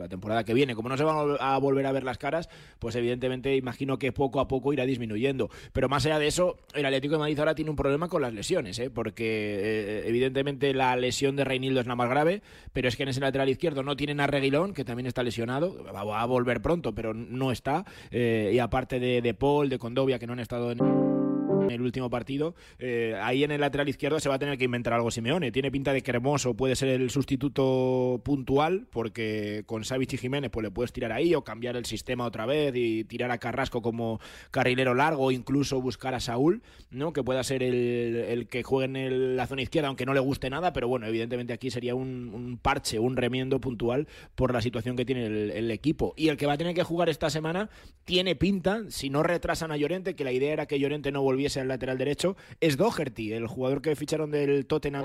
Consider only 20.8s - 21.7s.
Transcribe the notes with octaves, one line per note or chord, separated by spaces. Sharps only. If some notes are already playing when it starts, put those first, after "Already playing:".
Already playing: D3 G3 C4 G4
D3 G3 D4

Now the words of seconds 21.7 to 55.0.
el último partido, eh, ahí en el lateral izquierdo se va a tener que inventar algo Simeone. Tiene pinta de que Hermoso puede ser el sustituto puntual, porque con Savic y Jiménez pues le puedes tirar ahí o cambiar el sistema otra vez y tirar a Carrasco como carrilero largo incluso buscar a Saúl, ¿no? que pueda ser el, el que juegue en el- la zona izquierda, aunque no le guste nada, pero bueno, evidentemente aquí sería un, un parche, un remiendo puntual por la situación que tiene el, el equipo. Y el que va a tener que jugar esta semana tiene pinta, si no retrasan a Llorente, que la idea era que Llorente no volviese al lateral derecho, es Doherty, el jugador que ficharon del Tottenham.